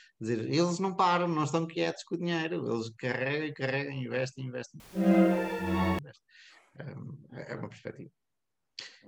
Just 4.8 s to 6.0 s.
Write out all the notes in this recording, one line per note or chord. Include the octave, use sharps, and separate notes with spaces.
F#3 G3 E4 C5 D#5 F5
A#4 A5
F2 F#3 E4 A5 A#5 C#6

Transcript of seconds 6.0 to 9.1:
investem. É, é uma perspectiva.